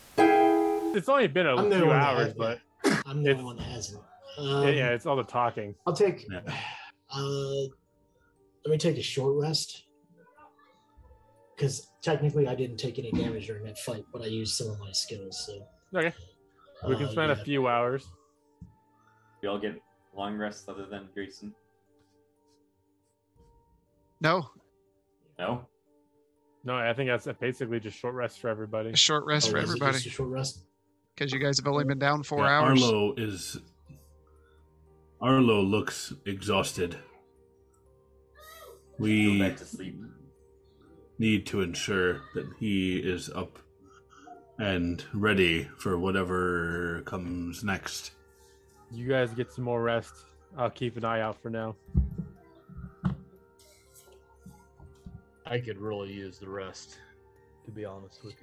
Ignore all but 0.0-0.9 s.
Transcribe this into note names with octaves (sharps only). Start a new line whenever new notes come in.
E4 G#4 F5 G5